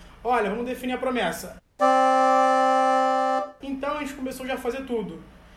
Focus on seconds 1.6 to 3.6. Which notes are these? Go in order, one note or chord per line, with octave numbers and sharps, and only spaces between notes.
C4 D5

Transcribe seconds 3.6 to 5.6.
Então a gente começou já a fazer tudo.